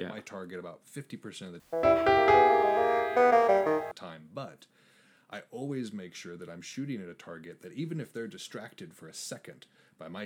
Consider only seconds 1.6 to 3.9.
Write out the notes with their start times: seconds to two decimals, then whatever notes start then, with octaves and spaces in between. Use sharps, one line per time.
1.73 E3
1.83 G3 E4
2.06 G4
2.17 A#3
2.28 G#4
2.33 B3
2.50 A#3
2.64 G#3
2.77 A#3
3.16 B3
3.32 A#3
3.49 G3
3.66 D#3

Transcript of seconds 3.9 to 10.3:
time, but I always make sure that I'm shooting at a target that even if they're distracted for a second by my